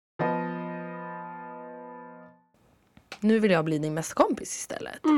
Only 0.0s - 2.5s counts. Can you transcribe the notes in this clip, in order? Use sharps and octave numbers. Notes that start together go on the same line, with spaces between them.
F3 B3 D#5